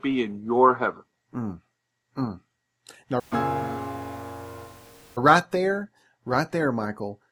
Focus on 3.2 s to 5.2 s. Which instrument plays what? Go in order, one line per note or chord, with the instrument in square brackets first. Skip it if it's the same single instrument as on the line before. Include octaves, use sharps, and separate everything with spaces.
[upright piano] F#1 A#2 C#3 G#4 E6 G#6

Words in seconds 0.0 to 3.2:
be in your heaven. Mm. Mm. Now,